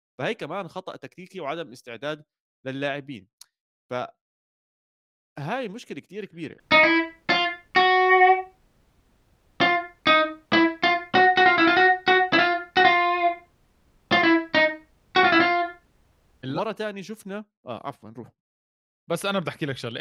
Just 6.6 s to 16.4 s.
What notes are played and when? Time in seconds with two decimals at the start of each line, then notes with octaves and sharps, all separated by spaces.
6.72 D#4
6.83 E4
7.30 F4
7.76 F#4
9.61 F4
10.07 D#4
10.53 E4
10.83 F4
11.15 F#4
11.37 F#4
11.46 F4
11.58 E4
11.67 F4
11.77 F#4
12.08 F#4
12.33 E4
12.39 F4
12.77 F#4
12.85 F4
14.12 F4
14.23 E4
14.55 D#4
15.16 F#4
15.24 F4
15.32 E4
15.40 F4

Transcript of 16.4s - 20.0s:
مرة ثانية شفنا آه عفوا روح. بس أنا بدي أحكي لك شغلة.